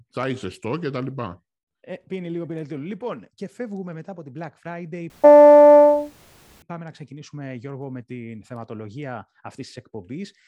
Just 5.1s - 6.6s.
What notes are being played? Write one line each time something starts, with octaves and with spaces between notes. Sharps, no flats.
D4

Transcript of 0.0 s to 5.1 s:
Τσάι ζεστό και τα λοιπά. Ε, πίνει λίγο πυρετούλη. Λοιπόν, και φεύγουμε μετά από την Black Friday.